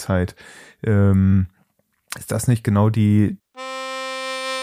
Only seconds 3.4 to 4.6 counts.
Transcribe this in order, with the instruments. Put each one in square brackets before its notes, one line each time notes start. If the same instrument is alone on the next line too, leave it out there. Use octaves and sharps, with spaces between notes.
[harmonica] C4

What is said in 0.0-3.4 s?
Zeit. Ähm, ist das nicht genau die,